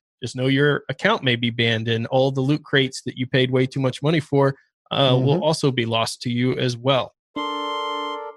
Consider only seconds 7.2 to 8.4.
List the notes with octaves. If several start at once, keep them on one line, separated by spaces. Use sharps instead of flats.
D4 A4 A#4 D5 C6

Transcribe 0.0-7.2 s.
just know your account may be banned and all the loot crates that you paid way too much money for uh, mm-hmm. will also be lost to you as well.